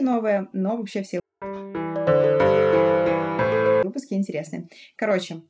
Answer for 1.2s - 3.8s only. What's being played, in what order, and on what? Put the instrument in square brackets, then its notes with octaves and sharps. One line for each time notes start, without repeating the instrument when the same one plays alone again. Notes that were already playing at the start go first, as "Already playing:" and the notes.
[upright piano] G3
E3
[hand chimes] D5
[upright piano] D3 [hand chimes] C5
[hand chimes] A4
[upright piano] G2 [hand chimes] C5
[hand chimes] A4
[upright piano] E3 [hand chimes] C5
[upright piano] E3
[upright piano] A2 [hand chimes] C5
[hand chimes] A4
C5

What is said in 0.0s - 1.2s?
новые, но вообще все